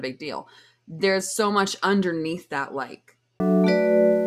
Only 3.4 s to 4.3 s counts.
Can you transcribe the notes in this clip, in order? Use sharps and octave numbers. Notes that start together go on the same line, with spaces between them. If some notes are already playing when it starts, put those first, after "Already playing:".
Already playing: F#3 D4 F#4 A4 E5
A3 F#4 B4 D5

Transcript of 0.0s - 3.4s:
big deal. There's so much underneath that like